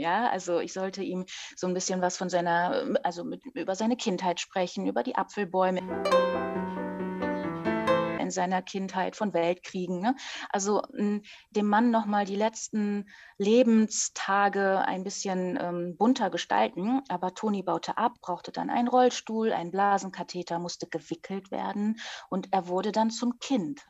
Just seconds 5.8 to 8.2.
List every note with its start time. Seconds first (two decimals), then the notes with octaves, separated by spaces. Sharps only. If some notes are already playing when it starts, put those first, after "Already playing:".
Already playing: F#3
5.88 B3 E4 G4
6.05 D5
6.11 F#3 C5
6.32 B3 E4 G4
6.55 F#3
6.76 B3 D4
6.99 F#3
7.20 B3 D4
7.43 E3
7.65 A3 E4
7.87 E3 C5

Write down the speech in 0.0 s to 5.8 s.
Ja, also ich sollte ihm so ein bisschen was von seiner, also mit, über seine Kindheit sprechen, über die Apfelbäume